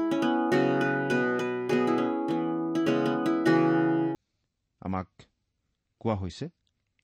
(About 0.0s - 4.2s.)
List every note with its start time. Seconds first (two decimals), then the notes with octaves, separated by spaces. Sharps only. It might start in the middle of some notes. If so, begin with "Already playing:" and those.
Already playing: G#3 E4
0.11 C#4
0.22 B3
0.52 C#3 F#3 B3 F#4
0.81 B4
1.10 B2 B3 B4
1.39 B4
1.69 B2 F#3 B3 G#4
1.87 E4
1.98 C#4
2.28 E3 B3
2.75 E4
2.86 C#3 G#3 B3 C#4
3.06 B3
3.26 E4
3.45 C#3 E3 B3 F#4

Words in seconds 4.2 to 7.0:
আমাক কোৱা হৈছে